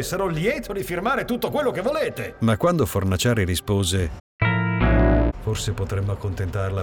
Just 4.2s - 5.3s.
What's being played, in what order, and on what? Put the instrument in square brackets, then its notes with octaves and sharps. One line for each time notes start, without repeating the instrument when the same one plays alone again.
[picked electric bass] A2 F3 [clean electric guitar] E4 A#4
[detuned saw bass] A#1 [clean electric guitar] B2 E3 G#3 [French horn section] F#3 D4 E4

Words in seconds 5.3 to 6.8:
forse potremmo accontentarla